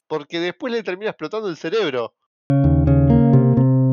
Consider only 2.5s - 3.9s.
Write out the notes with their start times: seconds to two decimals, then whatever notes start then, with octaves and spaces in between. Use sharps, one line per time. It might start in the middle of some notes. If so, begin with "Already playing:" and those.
Already playing: C#3
2.64 D#2
2.87 C#3
3.10 A#3
3.33 C3
3.57 C3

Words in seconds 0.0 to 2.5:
porque después le termina explotando el cerebro.